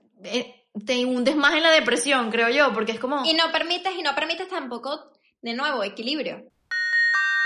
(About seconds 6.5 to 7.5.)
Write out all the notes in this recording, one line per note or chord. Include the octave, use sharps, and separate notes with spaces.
F#6 A#6
A#6
D6 G6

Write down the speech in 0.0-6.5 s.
eh, te hundes más en la depresión, creo yo, porque es como... Y no permites, y no permites tampoco, de nuevo, equilibrio.